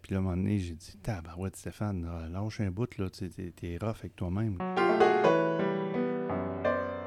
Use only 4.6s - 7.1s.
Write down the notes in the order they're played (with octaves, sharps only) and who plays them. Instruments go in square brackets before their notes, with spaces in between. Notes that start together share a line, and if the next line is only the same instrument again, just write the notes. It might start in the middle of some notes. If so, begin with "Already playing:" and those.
Already playing: [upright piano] F#3
F4 G4
A3
F#4 G#4
E3 B4 C#5
G3
B3
F#2
B3 C5 D5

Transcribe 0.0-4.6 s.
Puis là, à un moment donné, j'ai dit Tabarouette, Stéphane, là, lâche un bout, là, t'es, t'es rough avec toi-même.